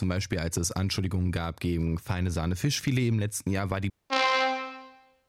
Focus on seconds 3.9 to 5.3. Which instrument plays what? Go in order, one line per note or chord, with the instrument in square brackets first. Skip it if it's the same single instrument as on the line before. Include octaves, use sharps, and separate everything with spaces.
[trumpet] C4